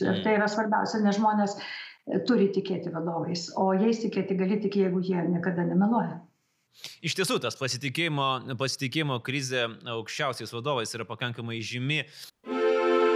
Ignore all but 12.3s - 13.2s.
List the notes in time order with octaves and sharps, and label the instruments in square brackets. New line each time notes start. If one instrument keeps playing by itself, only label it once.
[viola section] C4 F4 A4